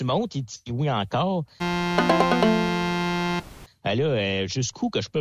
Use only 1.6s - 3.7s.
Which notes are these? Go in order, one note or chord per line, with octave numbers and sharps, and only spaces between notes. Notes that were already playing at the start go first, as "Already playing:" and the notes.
Already playing: F3
B3 D4
C4 E4
C4
B3
A3